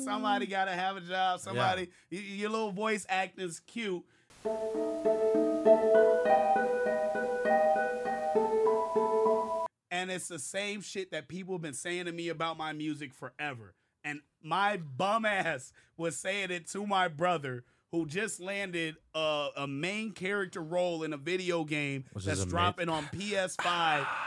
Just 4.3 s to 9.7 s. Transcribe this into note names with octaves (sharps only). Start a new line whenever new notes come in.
A4 E5
D#4
A4 E5
D#4
A4 E5
B4
D#5 G5
B4
D#5 G5
B4
D#5 G5
B4
D#5 G5
A4
E5 B5
A4
E5 B5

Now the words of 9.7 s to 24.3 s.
And it's the same shit that people have been saying to me about my music forever. And my bum ass was saying it to my brother who just landed a, a main character role in a video game Which that's dropping on PS5